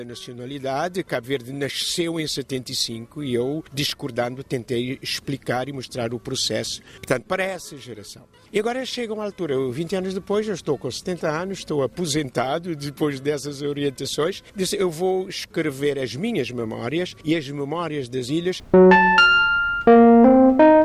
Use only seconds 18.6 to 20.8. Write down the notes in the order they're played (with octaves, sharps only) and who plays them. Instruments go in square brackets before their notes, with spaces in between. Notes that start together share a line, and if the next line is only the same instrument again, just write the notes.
[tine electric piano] F#3
A5
F6
A#3
C4
D#4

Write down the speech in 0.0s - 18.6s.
nacionalidade, Cabo Verde nasceu em 75 e eu, discordando, tentei explicar e mostrar o processo, portanto, para essa geração. E agora chega uma altura, 20 anos depois, eu estou com 70 anos, estou aposentado depois dessas orientações, disse, eu vou escrever as minhas memórias e as memórias das ilhas